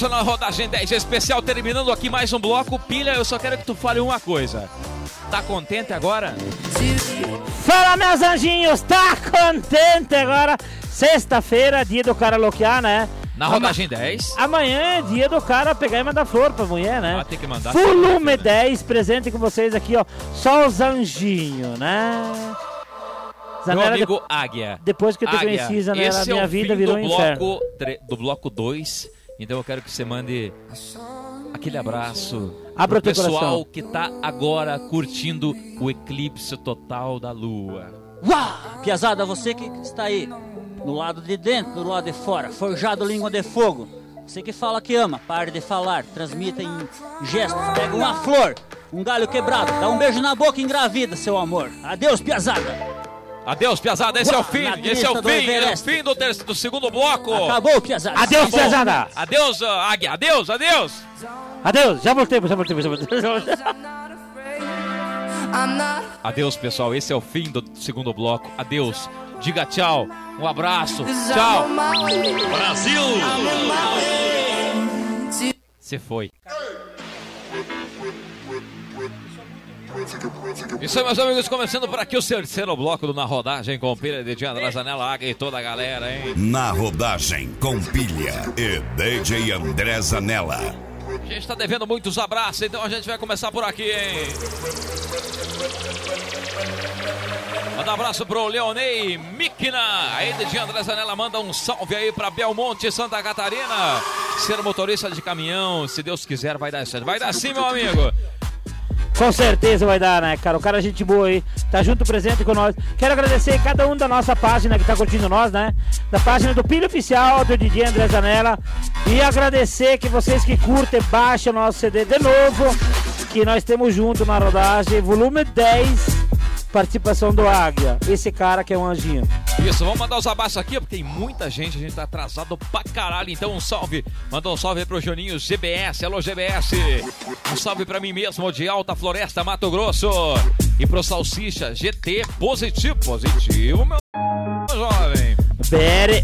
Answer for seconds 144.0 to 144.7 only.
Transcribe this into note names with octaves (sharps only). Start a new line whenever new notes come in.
G#2 G#5
G#2
G#3